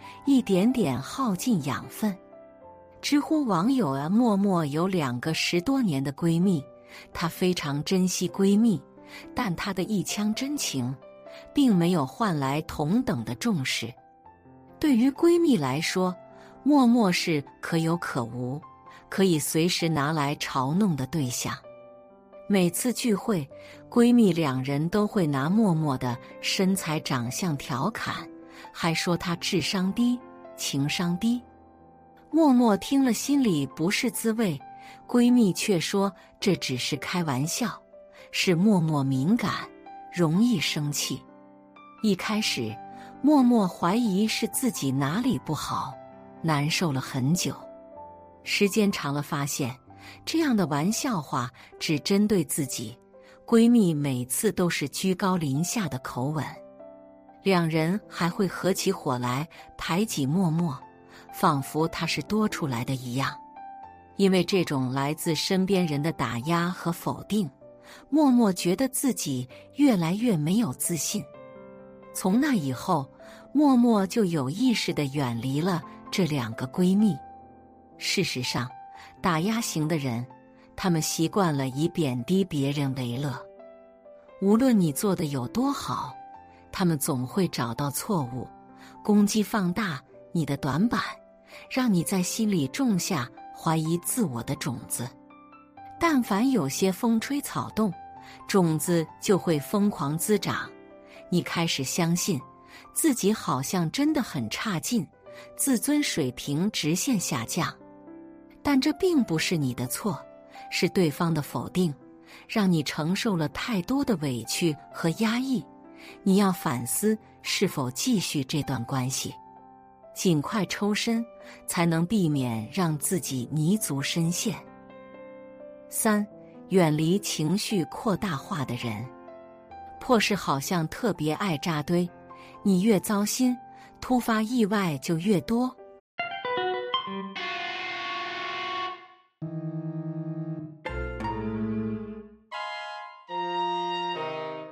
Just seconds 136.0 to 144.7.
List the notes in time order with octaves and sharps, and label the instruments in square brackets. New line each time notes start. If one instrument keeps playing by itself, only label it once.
[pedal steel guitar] F5
G5
B4
F#4
B4
C6
G3
[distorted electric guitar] F4 F#4
[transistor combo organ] D#3 E3
[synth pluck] B1 F6 [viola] F4 A4 [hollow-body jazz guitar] C5 A5
[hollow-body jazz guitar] A2 A#5 [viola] G#3 A3
[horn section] D#5 F5 G#5 B5 C6
F3 A#5
C3 D#3 D#4